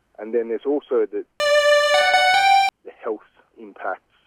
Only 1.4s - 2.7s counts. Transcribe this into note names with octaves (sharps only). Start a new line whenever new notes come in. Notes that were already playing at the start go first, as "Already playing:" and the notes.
Already playing: D5
F#5
F#5
G5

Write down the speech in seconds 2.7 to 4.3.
the health impacts